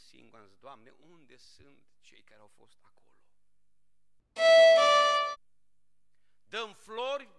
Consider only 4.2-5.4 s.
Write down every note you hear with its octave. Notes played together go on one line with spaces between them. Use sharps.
E5
D5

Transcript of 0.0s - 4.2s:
singur, am zis, Doamne, unde sunt cei care au fost acolo?